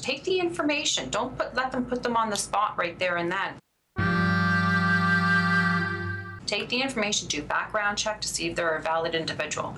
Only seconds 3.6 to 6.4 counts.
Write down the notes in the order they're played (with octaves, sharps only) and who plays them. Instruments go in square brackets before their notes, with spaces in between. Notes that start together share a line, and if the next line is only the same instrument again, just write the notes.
[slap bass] G2 [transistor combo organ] F3 [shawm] G4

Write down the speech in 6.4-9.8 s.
Take the information, do background check to see if they're a valid individual.